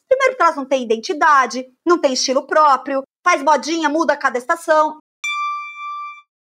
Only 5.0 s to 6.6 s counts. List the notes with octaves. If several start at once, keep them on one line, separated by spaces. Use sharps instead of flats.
D6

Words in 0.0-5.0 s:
Primeiro que elas não têm identidade, não têm estilo próprio, faz modinha, muda a cada estação.